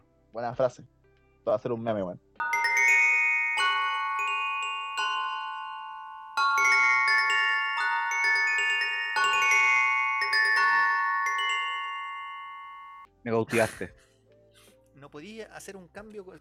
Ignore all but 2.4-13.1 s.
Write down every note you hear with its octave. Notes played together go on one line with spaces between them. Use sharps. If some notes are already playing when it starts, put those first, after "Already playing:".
Already playing: A#5 D#6 F#6
C7
A#6
C#7
D#7
A5 C#6 F#6 F#7
D#7
F7
F7
A5 C6 F#6 F7
A5 C#6 F6
C#7
C7
A#6
A6
A#6
F7
A#5 D#6 F#6
C#7
A6
A6
D#7
F7
F7
A#6
A5 C#6 F#6
F7
D#7
C#7
C7
A#6
A6
A6
A#5 C#6 F#6 A#6
C7
F#7
F7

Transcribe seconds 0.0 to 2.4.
buena frase. Esto va a ser un meme, weón.